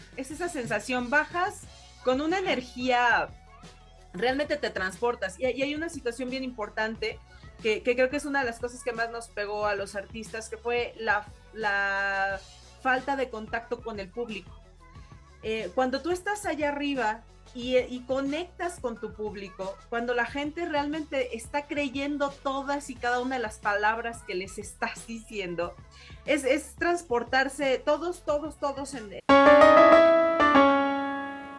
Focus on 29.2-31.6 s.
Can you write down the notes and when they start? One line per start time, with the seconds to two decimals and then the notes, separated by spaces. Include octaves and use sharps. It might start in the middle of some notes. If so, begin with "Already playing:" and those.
29.29 C#4 C#5
29.46 D4 D5
29.61 D#4 D#5
29.77 E4 E5
29.92 E4 E5
30.40 D4 D5
30.55 C#4 C#5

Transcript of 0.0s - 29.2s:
es esa sensación, bajas con una energía, realmente te transportas. Y, hay una situación bien importante que, creo que es una de las cosas que más nos pegó a los artistas, que fue la, la falta de contacto con el público. Eh, cuando tú estás allá arriba y, conectas con tu público, cuando la gente realmente está creyendo todas y cada una de las palabras que les estás diciendo, es, transportarse, todos, todos, todos,